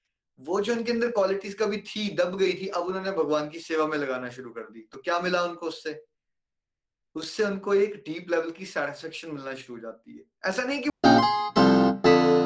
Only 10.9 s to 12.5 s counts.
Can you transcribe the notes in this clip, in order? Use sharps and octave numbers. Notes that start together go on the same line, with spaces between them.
A#1 C#3 D#4 G5
G#4 C6
C2 F3 G3 A4 C6
F2 D3 A5 B5 D#6